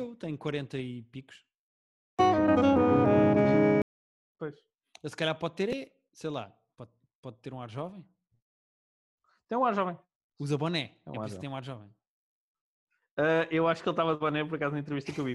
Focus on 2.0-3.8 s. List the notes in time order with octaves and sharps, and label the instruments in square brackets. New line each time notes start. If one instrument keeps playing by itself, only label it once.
[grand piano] G#2 [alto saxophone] F#4
[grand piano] G#2 [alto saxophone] D#4
[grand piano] F#2 [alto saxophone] D#4
[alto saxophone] B3
C#4
[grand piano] G#2 [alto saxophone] B3
[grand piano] C#3
B2
[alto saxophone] G#3
[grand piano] D#3
[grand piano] C#3 [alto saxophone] G#3
[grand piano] C#3
D#3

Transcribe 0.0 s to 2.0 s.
eu, tenho 40 e picos.